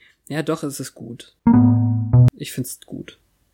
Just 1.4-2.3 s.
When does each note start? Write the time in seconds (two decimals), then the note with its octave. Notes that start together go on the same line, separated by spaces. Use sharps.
1.47 A#3
1.53 A2 B3
2.13 B2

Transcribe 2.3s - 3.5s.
Ich find's gut.